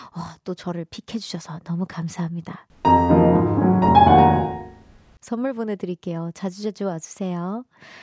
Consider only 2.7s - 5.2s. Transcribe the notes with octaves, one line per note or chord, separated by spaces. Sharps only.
F2 A#5
C#3 F3 A#3 D#4
G#2
F#3 C#4
F1 A#5
G#5
D#2 D#3 F#5
A#5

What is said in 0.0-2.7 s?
어, 또 저를 픽해주셔서 너무 감사합니다.